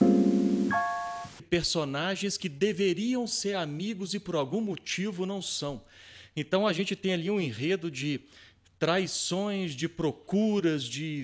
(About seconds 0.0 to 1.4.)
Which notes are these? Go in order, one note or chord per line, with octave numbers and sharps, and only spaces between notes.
G3 G#3 A#3 C4 C#4 F4
F5 A5 C#6 G#6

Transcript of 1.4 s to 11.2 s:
personagens que deveriam ser amigos e por algum motivo não são. Então a gente tem ali um enredo de traições, de procuras, de